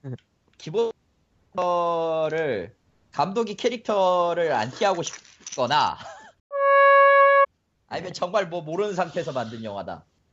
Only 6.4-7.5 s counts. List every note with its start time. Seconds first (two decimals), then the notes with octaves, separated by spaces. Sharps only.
6.54 C#5